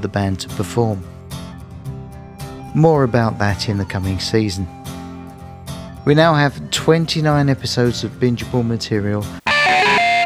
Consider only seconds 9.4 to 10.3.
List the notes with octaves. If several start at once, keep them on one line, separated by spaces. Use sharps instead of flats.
D2 D5
D4 F#4
G3 G#4
D3 F5